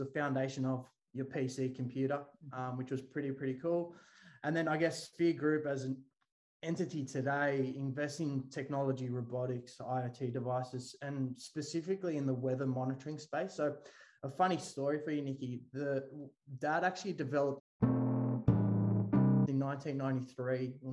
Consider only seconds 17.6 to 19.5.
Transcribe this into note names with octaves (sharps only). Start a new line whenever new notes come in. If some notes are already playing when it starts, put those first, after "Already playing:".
B2 A3 C4
A2 E3 G3 D4
C3 G3 D4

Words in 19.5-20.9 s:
in 1993 or